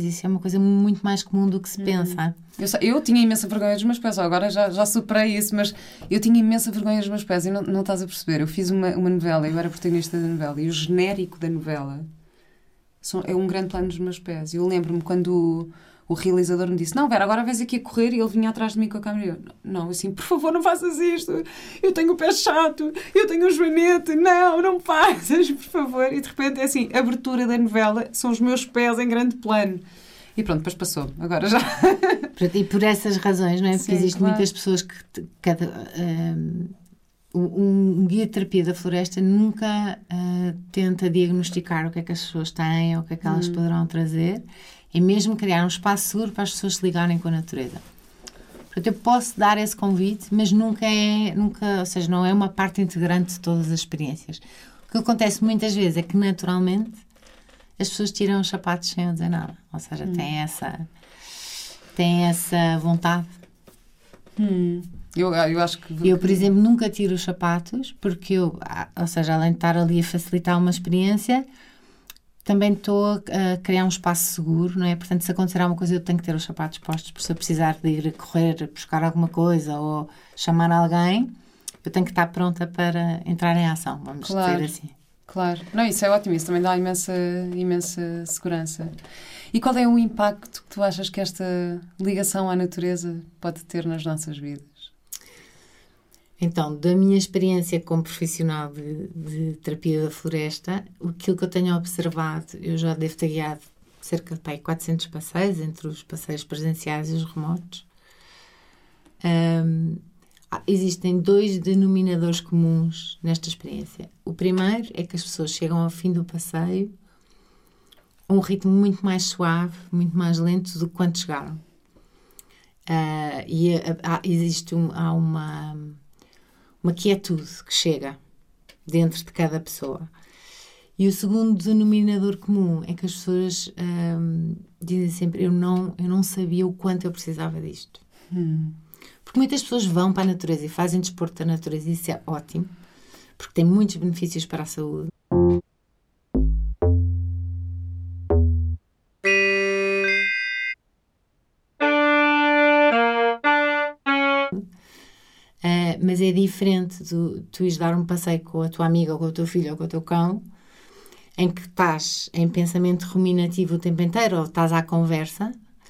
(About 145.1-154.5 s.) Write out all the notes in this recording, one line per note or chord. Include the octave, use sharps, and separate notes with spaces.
F2
G#1
F2
E2
G3 B6 D#7 F7
G6 C7
D4
A#3
D4
C#4